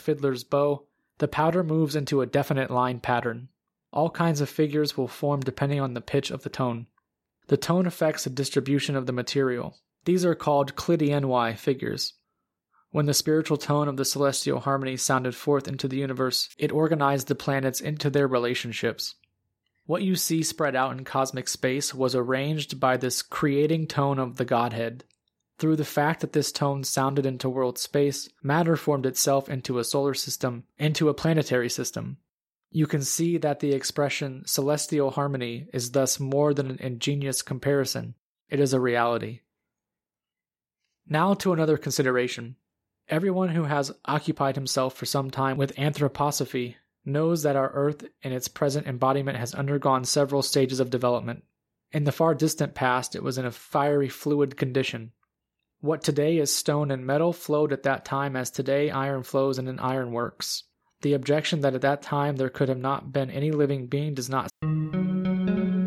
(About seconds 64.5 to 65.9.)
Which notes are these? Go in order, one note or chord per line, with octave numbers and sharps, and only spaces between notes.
D#3
F#3
F#3
G#3
F#3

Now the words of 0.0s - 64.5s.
fiddler's bow, the powder moves into a definite line pattern. All kinds of figures will form depending on the pitch of the tone. The tone affects the distribution of the material. These are called Clydeansoi figures. When the spiritual tone of the celestial harmony sounded forth into the universe, it organized the planets into their relationships. What you see spread out in cosmic space was arranged by this creating tone of the Godhead. Through the fact that this tone sounded into world space, matter formed itself into a solar system, into a planetary system. You can see that the expression celestial harmony is thus more than an ingenious comparison. It is a reality. Now to another consideration. Everyone who has occupied himself for some time with anthroposophy knows that our Earth in its present embodiment has undergone several stages of development. In the far distant past, it was in a fiery fluid condition. What today is stone and metal flowed at that time as today iron flows in an ironworks. The objection that at that time there could have not been any living being does not